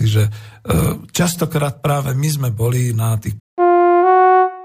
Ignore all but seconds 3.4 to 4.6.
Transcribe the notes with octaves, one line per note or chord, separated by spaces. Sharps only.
F4
F#4